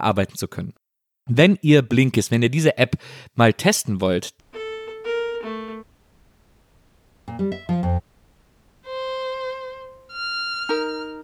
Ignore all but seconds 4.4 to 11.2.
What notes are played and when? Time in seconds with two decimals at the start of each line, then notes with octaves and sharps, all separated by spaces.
4.53 A4
5.04 A#4
5.43 A3
7.28 A#2
7.39 G3
7.52 E5
7.69 F3
7.83 F2
8.86 C5
10.13 F6
10.69 D#4 A#4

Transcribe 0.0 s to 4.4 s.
arbeiten zu können. Wenn ihr Blinkist, wenn ihr diese App mal testen wollt,